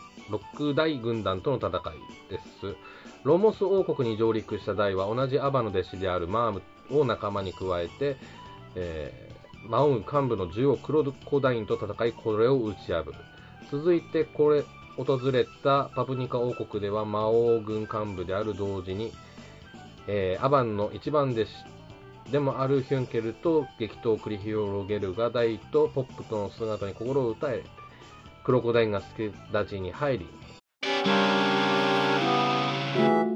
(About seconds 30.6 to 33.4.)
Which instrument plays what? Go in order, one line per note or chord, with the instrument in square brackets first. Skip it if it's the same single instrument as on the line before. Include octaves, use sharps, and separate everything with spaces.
[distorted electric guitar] B3 D5 [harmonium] C#4 [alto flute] G4
[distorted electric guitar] C#3 C4 [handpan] G3 [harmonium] D4 A#4 C#5
[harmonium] B3 [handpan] E4
[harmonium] E3 E5 [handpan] A3 F4 F#4 [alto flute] G#4